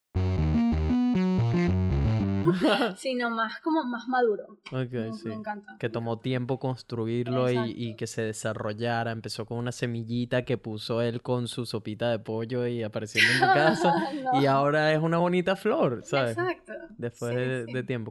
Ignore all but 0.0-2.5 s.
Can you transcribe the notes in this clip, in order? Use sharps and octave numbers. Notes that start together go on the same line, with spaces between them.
F#2
D#2
A#3
D#2
B3
F#3
A#2
F3
F#2
C#2
A2
G2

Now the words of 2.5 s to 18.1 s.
sino más como más maduro. Me- sí. Me encanta. Que tomó tiempo construirlo y, que se desarrollara. Empezó con una semillita que puso él con su sopita de pollo y apareciendo en tu casa. No. Y ahora es una bonita flor, ¿sabes? Exacto. Después Sí, de, sí. de tiempo.